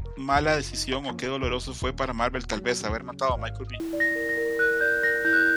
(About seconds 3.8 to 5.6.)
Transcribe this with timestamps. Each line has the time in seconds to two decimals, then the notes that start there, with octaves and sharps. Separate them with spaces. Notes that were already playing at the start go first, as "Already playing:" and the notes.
Already playing: E4
3.93 D5
4.00 A#6
4.15 A#4
4.29 A#6
4.37 A#4
4.59 A#4 F#6
4.81 D5 G6
5.03 A#4 A#6
5.25 E4 G6
5.33 F#6
5.40 G6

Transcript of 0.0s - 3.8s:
mala decisión o qué doloroso fue para Marvel tal vez haber matado a Michael B.